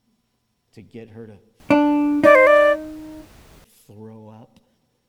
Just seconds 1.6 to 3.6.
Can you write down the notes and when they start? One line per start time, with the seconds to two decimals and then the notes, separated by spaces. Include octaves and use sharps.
1.70 D4
2.24 D#4 D5
2.35 C5
2.47 D5